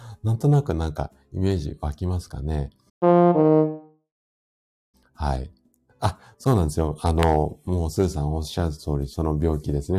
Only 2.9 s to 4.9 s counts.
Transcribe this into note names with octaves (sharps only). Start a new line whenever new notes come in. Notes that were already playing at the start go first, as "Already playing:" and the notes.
F3
D#3